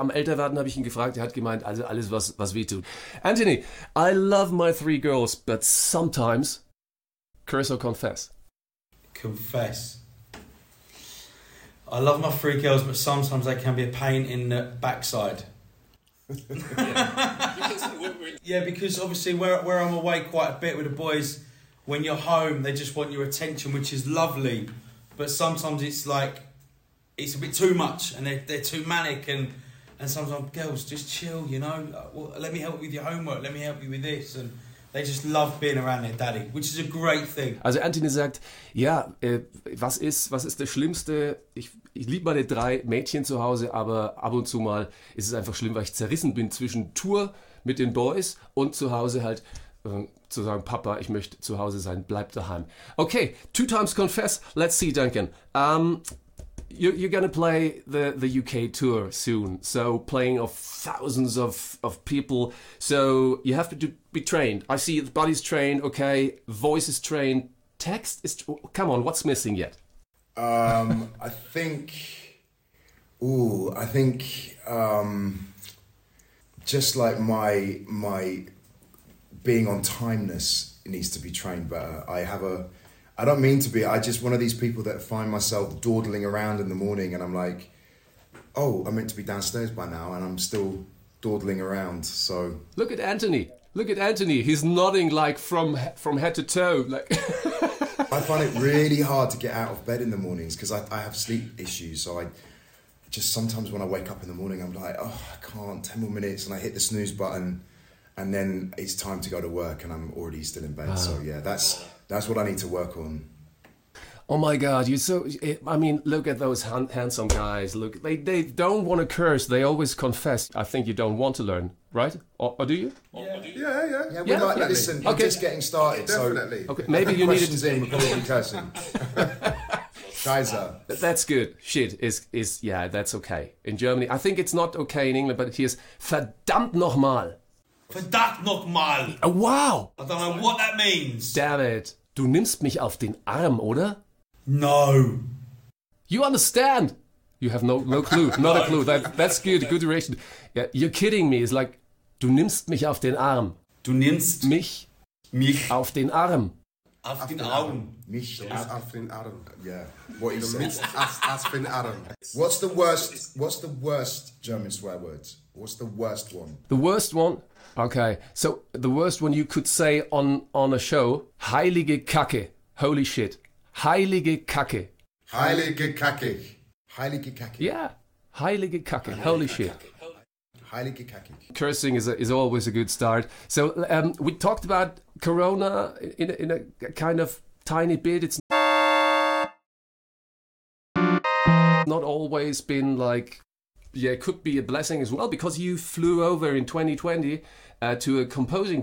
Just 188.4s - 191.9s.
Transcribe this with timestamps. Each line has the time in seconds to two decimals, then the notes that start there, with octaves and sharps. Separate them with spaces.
188.51 D#4 C#5 F5 A5
190.96 F3 F#3 D4
191.24 C5 D#5 A#5
191.47 E3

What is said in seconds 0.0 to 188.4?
am Älterwerden, habe ich ihn gefragt. Er hat gemeint, also alles, was, was weh tut. Anthony, I love my three girls, but sometimes curse or confess. Confess. I love my three girls, but sometimes they can be a pain in the backside. yeah, because obviously where, where I'm away quite a bit with the boys, when you're home, they just want your attention, which is lovely. But sometimes it's like it's a bit too much, and they're, they're too manic, and and sometimes girls just chill, you know. Let me help you with your homework. Let me help you with this, and they just love being around their daddy, which is a great thing. Also Anthony sagt, ja, äh, was ist, was ist das Schlimmste? Ich, ich liebe meine drei Mädchen zu Hause, aber ab und zu mal ist es einfach schlimm, weil ich zerrissen bin zwischen Tour mit den Boys und zu Hause halt äh, zu sagen, Papa, ich möchte zu Hause sein, bleib daheim. Okay, two times confess. Let's see, Duncan. Um, you, you're gonna play the, the UK tour soon, so playing of thousands of, of people. So you have to do, be trained. I see the body's trained, okay, voice is trained, text is. Come on, what's missing yet? Um, I think. Ooh, I think um, just like my my being on timeness needs to be trained better. I have a. I don't mean to be. I just one of these people that find myself dawdling around in the morning, and I'm like, oh, I'm meant to be downstairs by now, and I'm still dawdling around. So Look at Anthony. Look at Anthony. He's nodding like from from head to toe. Like I find it really hard to get out of bed in the mornings because I, I have sleep issues. So I just sometimes when I wake up in the morning, I'm like, oh, I can't. Ten more minutes, and I hit the snooze button, and then it's time to go to work, and I'm already still in bed. Ah. So yeah, that's that's what I need to work on. Oh my God, you're so. I mean, look at those han- handsome guys. Look, they, they don't want to curse. They always confess. I think you don't want to learn, right? Or, or do you? Yeah, yeah. Yeah, we're Yeah, like, definitely. listen, we're Okay. just getting started. Definitely. So Okay, maybe you needed. questions in, we're probably cursing. Kaiser. That's good. Shit is is yeah, that's okay. In Germany, I think it's not okay in England, but here's verdammt nochmal. Verdammt nochmal. Oh, wow, I don't know what that means. damn it. Du nimmst mich auf den Arm, oder? No. You understand? You have no no clue, not a clue. That that's good, good direction. Yeah, you're kidding me. It's like du nimmst mich auf den Arm. Du nimmst Mich mich auf den Arm. auf den Arm. Mich. Asfin Adam. Yeah, what The said. Mitz As- Asfin Adam. What's the worst? What's the worst German swear words? What's the worst one? The worst one. Okay, so the worst one you could say on on a show. Heilige Kacke. Holy shit. Heilige Kacke. Heilige Kacke. Heilige Kacke. Yeah. Heilige Kacke. Holy shit. Heilige Kacke. Cursing is, a, is always a good start. So um, we talked about Corona in a, in a kind of tiny bit. It's